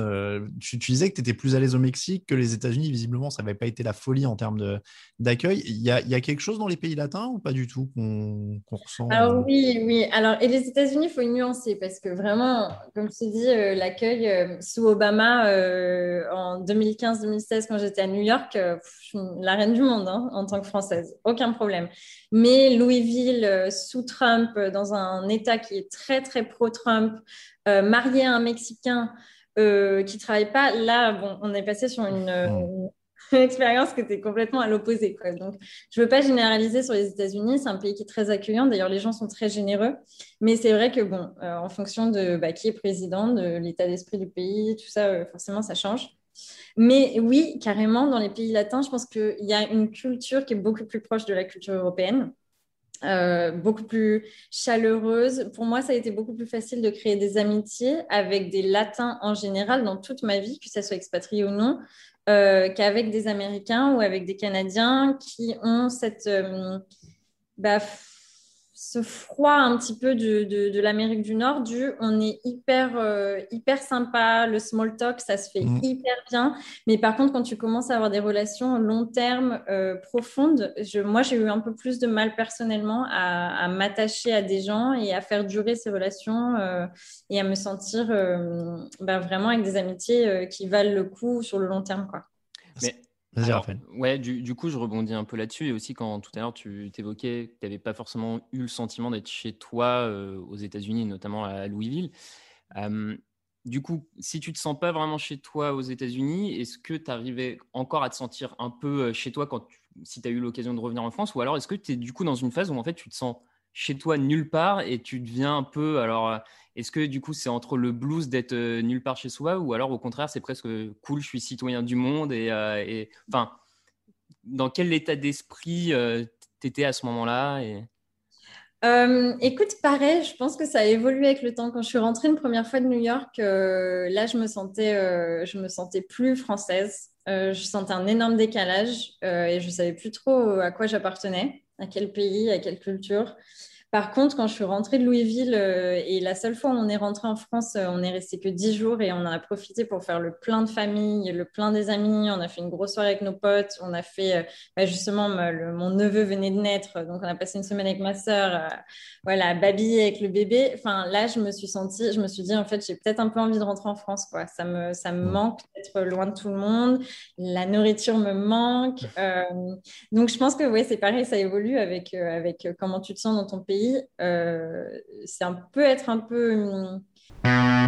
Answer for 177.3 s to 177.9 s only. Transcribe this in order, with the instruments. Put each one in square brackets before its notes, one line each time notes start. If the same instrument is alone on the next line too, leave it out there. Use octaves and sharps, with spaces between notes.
[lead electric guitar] B2